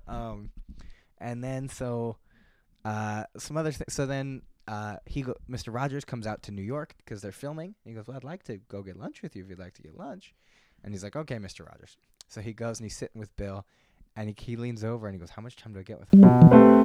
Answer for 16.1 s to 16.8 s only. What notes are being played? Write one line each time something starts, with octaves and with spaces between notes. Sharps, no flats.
G3
B2 F#3
E3
A3 C4 G4 B4